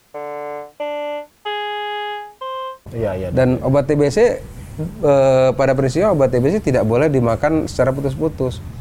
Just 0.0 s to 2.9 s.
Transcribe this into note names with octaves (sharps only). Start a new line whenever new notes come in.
D3
D4
G#4
C5